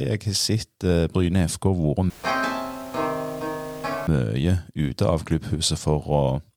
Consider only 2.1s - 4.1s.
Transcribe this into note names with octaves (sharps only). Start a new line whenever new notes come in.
C3 C4 C#4 D#5 G5
E5 G#5 A5
C3 D#3
D#3
D3 A3 C#4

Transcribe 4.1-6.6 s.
mye ute av klubbhuset for å